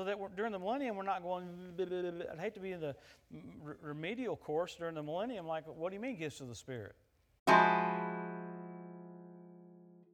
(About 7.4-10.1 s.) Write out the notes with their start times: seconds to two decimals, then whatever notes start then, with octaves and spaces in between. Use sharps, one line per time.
7.47 F3 G#3 E4 F#4